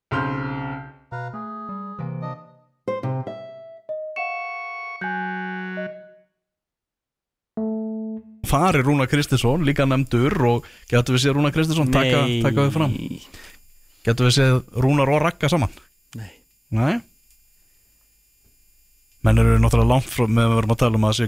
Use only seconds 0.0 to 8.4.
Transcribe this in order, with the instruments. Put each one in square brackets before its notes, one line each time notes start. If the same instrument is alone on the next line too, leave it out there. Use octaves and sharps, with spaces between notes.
[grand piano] B1 C#3 C4 C6 F6 G6
[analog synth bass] B2 [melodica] B4 F5 A#5
[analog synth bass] A3 [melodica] G#4
[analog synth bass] G3
[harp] C3 A#3 D7 [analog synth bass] E3
[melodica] D4 D#5
[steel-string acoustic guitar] C5
C3
E5
[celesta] D#5
[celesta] F5 F#5 E7 [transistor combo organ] C#6
[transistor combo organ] F#3 [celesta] G#5 G6
[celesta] D#5
[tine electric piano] A3